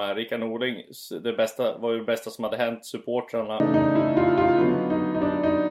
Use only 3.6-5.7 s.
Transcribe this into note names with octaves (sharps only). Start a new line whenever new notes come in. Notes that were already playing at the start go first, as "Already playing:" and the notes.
Already playing: C#3 E3 A3 D4 D#4
D#4
E4
F4
F4
D3 F#3 B3
D#4
D#4
D4
D#4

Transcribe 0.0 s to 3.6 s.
är. Rickard Norling, det bästa, var ju det bästa som hade hänt supportrarna